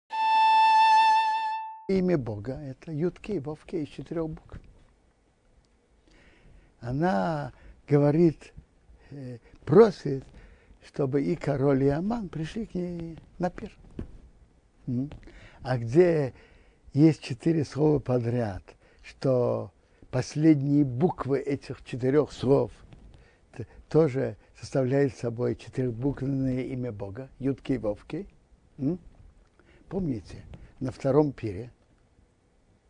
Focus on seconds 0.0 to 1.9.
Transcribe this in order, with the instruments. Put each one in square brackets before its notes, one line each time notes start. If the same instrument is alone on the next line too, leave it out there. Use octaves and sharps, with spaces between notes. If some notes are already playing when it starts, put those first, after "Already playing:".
[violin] A5